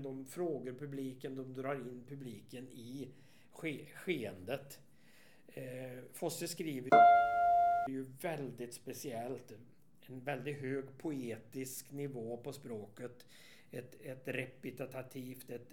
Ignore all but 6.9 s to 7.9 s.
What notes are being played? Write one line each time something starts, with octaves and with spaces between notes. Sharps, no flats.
F5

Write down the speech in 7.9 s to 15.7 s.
ju väldigt speciellt. En väldigt hög poetisk nivå på språket. Ett, ett repetitivt, ett,